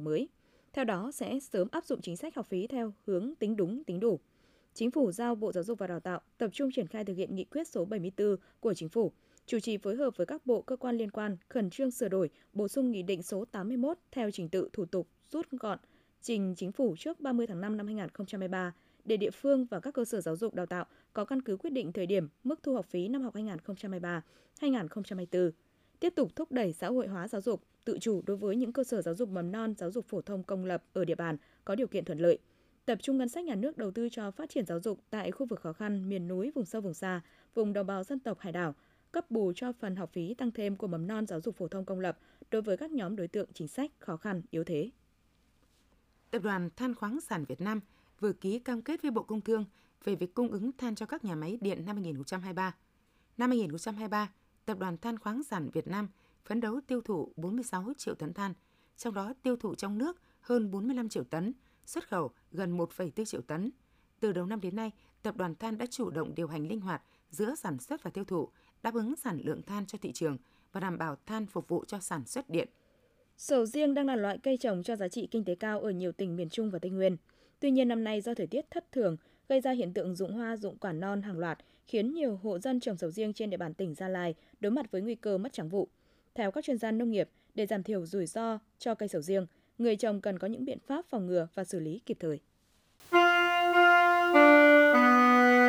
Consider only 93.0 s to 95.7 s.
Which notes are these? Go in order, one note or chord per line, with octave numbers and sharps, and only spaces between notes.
F4
F4
D4
B3